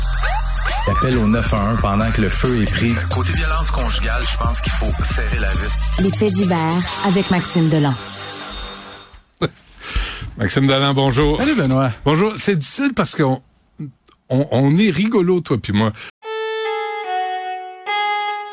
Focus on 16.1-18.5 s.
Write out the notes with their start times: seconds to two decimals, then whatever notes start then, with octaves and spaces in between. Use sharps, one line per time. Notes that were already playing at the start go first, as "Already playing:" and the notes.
16.24 A4
16.66 G#4
17.06 F#4
17.87 G#4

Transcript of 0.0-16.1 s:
Il appelle au 911 pendant que le feu est pris. Côté violence conjugale, je pense qu'il faut serrer la vis. Les faits divers avec Maxime Delan. Maxime Delan, bonjour. Salut Benoît. Bonjour. C'est difficile parce qu'on on, on, est rigolo, toi puis moi,